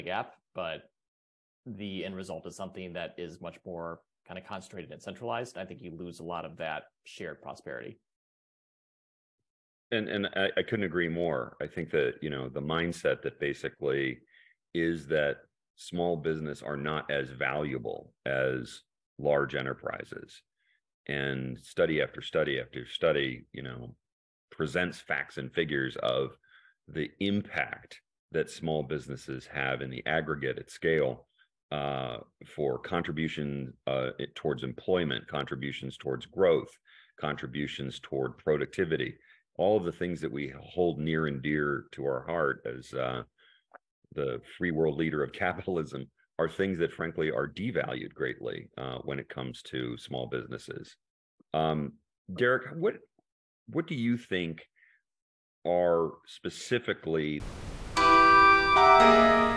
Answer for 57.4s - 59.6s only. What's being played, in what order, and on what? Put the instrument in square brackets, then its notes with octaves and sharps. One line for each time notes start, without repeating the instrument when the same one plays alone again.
[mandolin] E4 B4 [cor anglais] G4 [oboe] D6
[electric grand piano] G4 F#5 A#5 [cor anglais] E5
[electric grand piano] A#3 G#4 [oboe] D#5 [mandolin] D#6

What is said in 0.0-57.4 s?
gap, but the end result is something that is much more kind of concentrated and centralized. I think you lose a lot of that shared prosperity. And and I, I couldn't agree more. I think that you know the mindset that basically is that small business are not as valuable as large enterprises and study after study after study you know presents facts and figures of the impact that small businesses have in the aggregate at scale uh, for contribution uh, towards employment, contributions towards growth, contributions toward productivity, all of the things that we hold near and dear to our heart as uh, the free world leader of capitalism are things that frankly are devalued greatly uh, when it comes to small businesses. Um, Derek, what what do you think are specifically